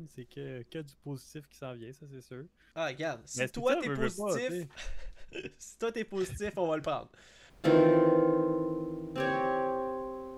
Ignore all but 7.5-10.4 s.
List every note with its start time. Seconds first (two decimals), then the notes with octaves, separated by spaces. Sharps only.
7.64 D#3 E3 C4 F4
9.16 C4 G4 C#5